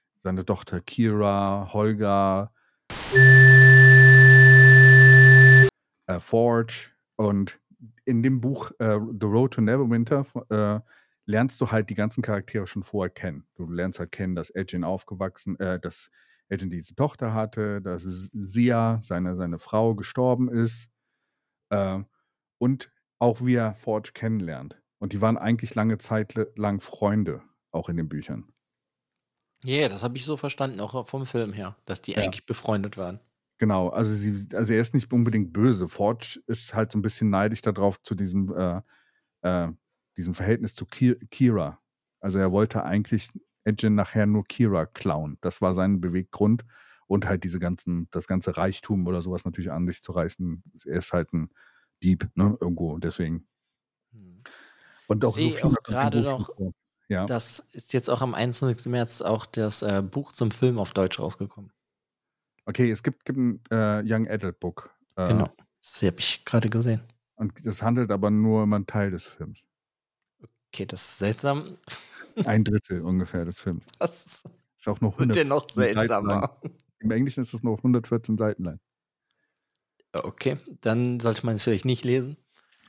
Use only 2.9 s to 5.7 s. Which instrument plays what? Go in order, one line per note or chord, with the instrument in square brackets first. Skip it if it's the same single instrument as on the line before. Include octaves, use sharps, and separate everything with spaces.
[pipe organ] C3 A6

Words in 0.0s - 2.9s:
seine Tochter Kira, Holga,